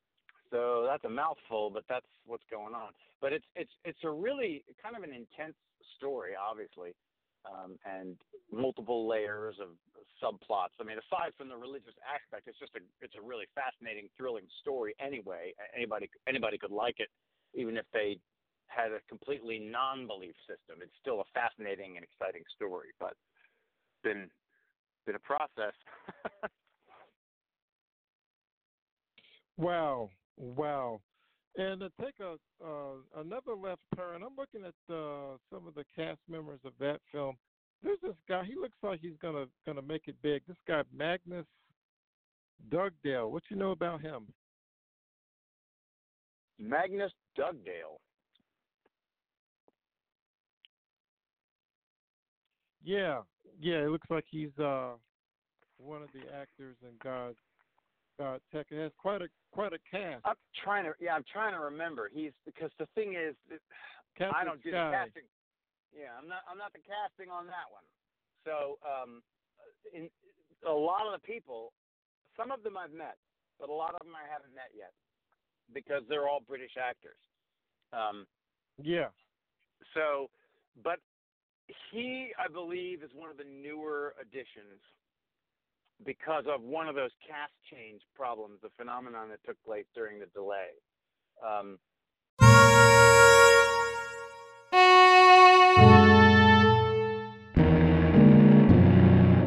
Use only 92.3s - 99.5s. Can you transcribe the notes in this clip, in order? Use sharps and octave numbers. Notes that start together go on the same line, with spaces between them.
D#2 A#2 G#3 A#4 C#5
F#4
F#2 A#2 G#3 A4
E2 D#3
D3 G#3 A#3
F#2 B2 D#3 F3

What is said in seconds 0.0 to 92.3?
So that's a mouthful, but that's what's going on. But it's it's it's a really kind of an intense story, obviously um, and multiple layers of subplots. I mean, aside from the religious aspect, it's just a it's a really fascinating, thrilling story. Anyway, anybody anybody could like it, even if they had a completely non-belief system. It's still a fascinating and exciting story, but been been a process. wow, wow. And to take a uh, another left turn, I'm looking at uh, some of the cast members of that film. There's this guy. He looks like he's gonna gonna make it big. This guy Magnus Dugdale. What you know about him? Magnus Dugdale. Yeah, yeah. It looks like he's uh, one of the actors in God God Tech. It has quite a quite a cast. I'm trying to yeah, I'm trying to remember. He's because the thing is, Captain I don't do the casting. Yeah, I'm not I'm not the casting on that one. So um, in a lot of the people, some of them I've met, but a lot of them I haven't met yet because they're all British actors. Um, Yeah. so, but he, I believe, is one of the newer additions because of one of those cast change problems, the phenomenon that took place during the delay. Um,